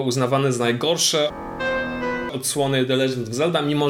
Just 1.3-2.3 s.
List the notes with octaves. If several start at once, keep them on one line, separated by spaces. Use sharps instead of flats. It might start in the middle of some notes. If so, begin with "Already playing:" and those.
Already playing: E1 C#4
B2 C5
F3 B4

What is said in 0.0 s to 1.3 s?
uznawane za najgorsze